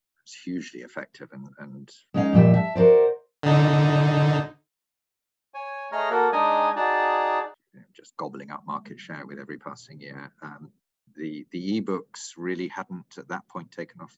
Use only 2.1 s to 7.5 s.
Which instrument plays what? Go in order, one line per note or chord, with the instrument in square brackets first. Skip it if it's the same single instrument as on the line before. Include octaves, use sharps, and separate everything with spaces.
[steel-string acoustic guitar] G#3 C#4 D#4 E4 F5
F2 A#2 G3 E5
E5 A5
F#4 A#4 C5 D5
[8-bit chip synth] D3 D#4
[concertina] C#5 G#5
A3 G#4 C#5 D#5 A#5 F6
A#3 F#4 A4 A#4
G#3 D4 D#4 D#5 G#5
D#4 F#4 G#4 D5 A5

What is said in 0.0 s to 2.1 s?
was hugely effective and and